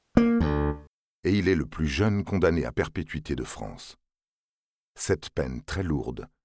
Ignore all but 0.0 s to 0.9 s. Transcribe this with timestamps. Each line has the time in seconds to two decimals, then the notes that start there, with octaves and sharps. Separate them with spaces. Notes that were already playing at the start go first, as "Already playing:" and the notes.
0.17 A#3
0.40 D2